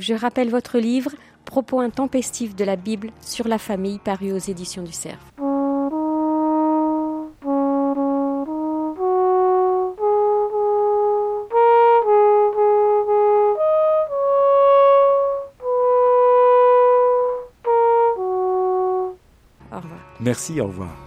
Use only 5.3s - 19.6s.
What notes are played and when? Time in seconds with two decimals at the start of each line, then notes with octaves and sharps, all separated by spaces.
5.41 C#4
5.91 D#4
7.45 C#4
7.96 C#4
8.46 D#4
8.98 F#4
10.00 G#4
10.52 G#4
11.53 A#4
12.05 G#4
12.55 G#4
13.07 G#4
13.58 D#5
14.10 C#5
15.63 B4
17.67 A#4
18.19 F#4